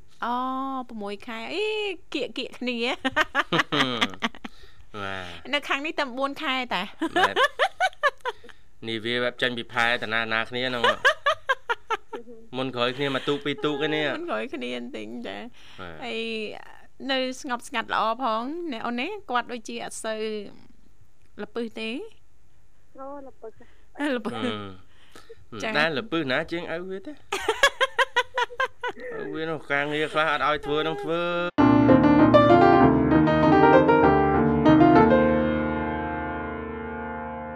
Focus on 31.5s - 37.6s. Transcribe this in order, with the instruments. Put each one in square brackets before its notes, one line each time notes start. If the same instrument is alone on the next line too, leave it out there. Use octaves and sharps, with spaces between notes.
[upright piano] C2 A#2 D4
D#2 D#3 C4
D4
C2 A#2 D#4
D5
F2 D3 F4
G4
F4
D2 C3 D#3
D#2 D#3 D#4
D#4
F2 D#4
D3
G4
A#4
F2 C5
D#3
A#4
D2 D3 G4
D#2 D3
C2 C3 D#3 D#4
F4
D#2 D#3 A4
C5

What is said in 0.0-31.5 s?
អូ 6ខែអី គៀកគៀកគ្នា បាទនៅខាងនេះតែ9ខែតា នេះវាបែបចាញ់ពីផែតាណាណាគ្នាហ្នឹងមុនក្រោយគ្នាមកទូកពីរទូកឯនេះមុនក្រោយគ្នាបន្តិចចាហើយនៅស្ងប់ស្ងាត់ល្អផងអ្នកអូននេះគាត់ដូចជាអត់សូវលពឹសទេអូលពឹសលពឹសចាតែលពឹសណាជាងឪវាទេវានោះការងារខ្លះអត់ឲ្យធ្វើនឹងធ្វើ